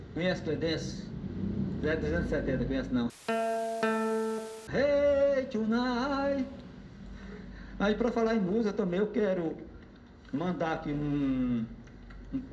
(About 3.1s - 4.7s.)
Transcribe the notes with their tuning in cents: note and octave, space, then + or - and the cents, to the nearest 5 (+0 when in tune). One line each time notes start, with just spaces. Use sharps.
A3 +45
A3 +10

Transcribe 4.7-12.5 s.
Hey, tonight! Aí pra falar em música também eu quero mandar aqui um,